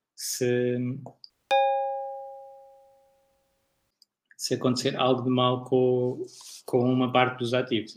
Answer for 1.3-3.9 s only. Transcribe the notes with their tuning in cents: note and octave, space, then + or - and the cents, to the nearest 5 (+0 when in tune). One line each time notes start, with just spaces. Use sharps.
C#5 -30 G#5 -45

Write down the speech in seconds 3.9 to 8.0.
se acontecer algo de mal com, com uma parte dos ativos.